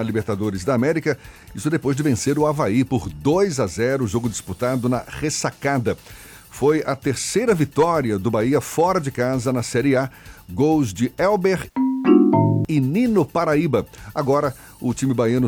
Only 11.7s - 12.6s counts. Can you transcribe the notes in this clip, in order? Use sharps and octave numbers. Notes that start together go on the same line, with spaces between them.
C4
G#3 B3 D4 D#4 F4 F#4
A2 D#3 E5